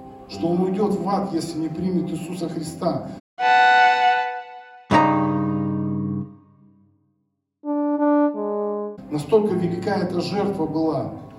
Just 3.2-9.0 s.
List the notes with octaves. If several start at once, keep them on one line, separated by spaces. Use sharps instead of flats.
B4 F#5 A5
G2 C#3 D#4 B4 A#5
D4
D4
G#3